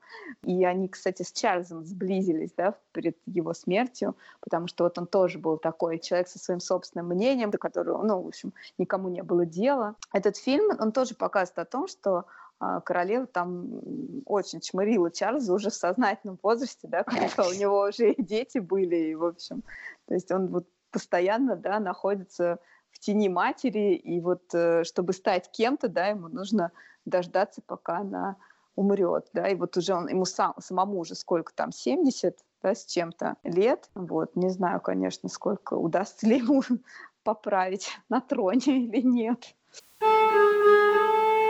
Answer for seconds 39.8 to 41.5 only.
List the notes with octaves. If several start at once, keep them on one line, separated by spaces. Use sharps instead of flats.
A4
G#4
G#4
A4